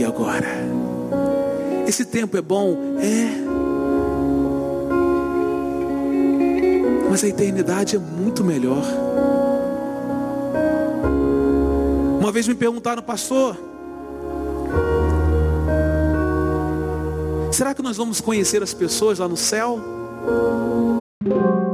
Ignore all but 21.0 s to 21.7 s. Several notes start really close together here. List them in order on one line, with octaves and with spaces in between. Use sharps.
G#3 G4 C5 F#4 F#3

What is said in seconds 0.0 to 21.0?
e agora. Esse tempo é bom? É. Mas a eternidade é muito melhor. Uma vez me perguntaram, pastor, será que nós vamos conhecer as pessoas lá no céu?